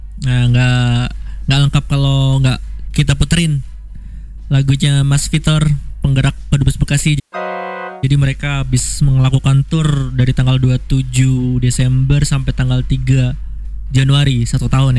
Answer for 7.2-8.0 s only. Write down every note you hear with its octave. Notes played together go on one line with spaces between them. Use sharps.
F#3 B4 C5 D#5 F5 D#6